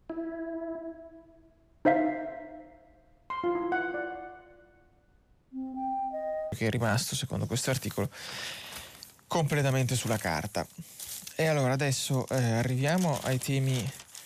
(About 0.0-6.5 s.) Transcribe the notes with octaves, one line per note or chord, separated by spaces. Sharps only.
E4
D#4 C5 E5 F5 B6
C6
F4
E4
F#5
D5
C4
G5
D#5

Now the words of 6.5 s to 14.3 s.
che è rimasto secondo questo articolo completamente sulla carta. E allora adesso eh, arriviamo ai temi